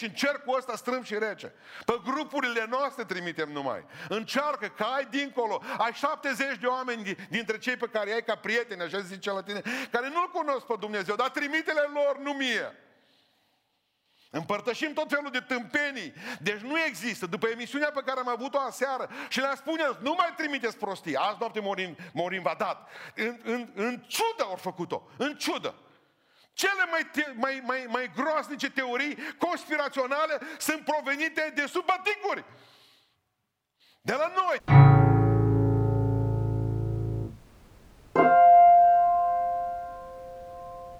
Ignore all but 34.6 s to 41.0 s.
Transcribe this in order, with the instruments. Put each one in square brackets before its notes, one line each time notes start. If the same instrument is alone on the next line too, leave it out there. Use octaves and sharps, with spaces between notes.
[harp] A1 A2 C#3 C#6 B6
[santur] C5 F5